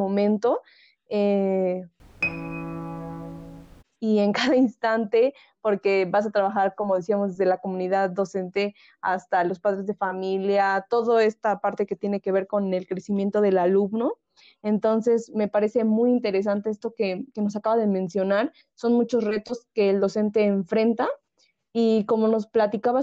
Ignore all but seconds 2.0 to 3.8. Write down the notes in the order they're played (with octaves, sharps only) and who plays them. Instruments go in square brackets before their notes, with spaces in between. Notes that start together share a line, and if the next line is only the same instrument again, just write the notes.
[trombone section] E3 C#4 [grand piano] D#7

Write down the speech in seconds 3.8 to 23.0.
y en cada instante, porque vas a trabajar, como decíamos, desde la comunidad docente hasta los padres de familia, toda esta parte que tiene que ver con el crecimiento del alumno. Entonces, me parece muy interesante esto que, que nos acaba de mencionar. Son muchos retos que el docente enfrenta y como nos platicaba